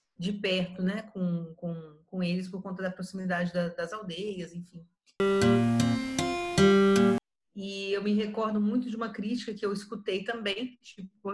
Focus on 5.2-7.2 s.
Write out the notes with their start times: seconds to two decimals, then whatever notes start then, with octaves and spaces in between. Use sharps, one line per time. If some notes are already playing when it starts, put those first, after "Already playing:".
Already playing: G3
5.41 A#2
5.80 C4
6.18 F4
6.58 G3
6.96 A#2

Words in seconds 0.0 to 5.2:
de perto, né, com, com, com eles por conta da proximidade da, das aldeias, enfim.